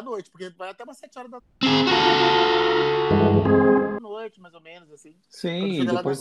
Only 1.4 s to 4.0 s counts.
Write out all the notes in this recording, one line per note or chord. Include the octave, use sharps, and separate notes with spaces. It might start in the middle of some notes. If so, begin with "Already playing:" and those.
C4 G#4
F4 F#4 A4 A#5
G2 E3 G#3
G#3 C4 G#4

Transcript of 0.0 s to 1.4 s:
noite, porque vai até umas 7 horas da